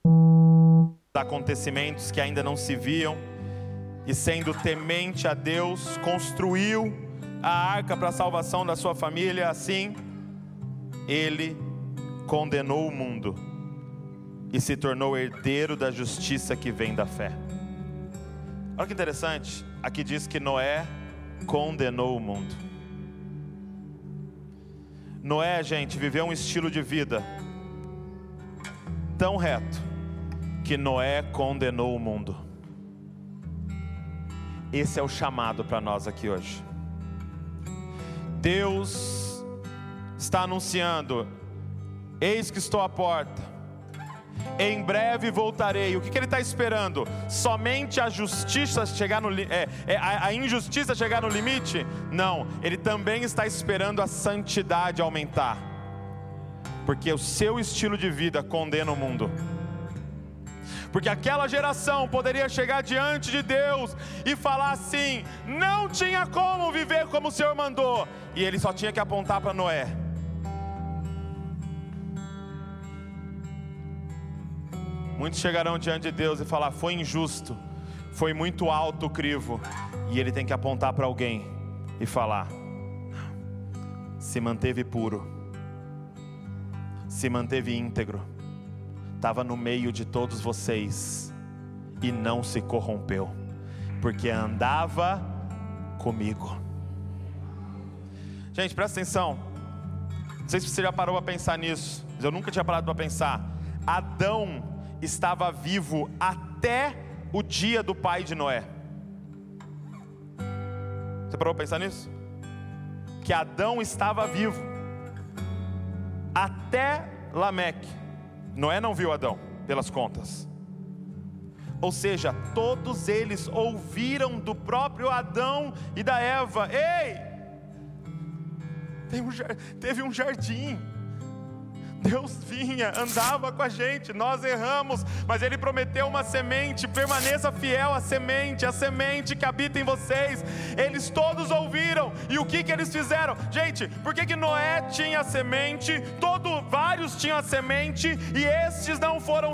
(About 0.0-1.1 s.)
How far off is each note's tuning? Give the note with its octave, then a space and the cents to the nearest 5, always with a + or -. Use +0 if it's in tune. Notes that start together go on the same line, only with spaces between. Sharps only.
E3 -20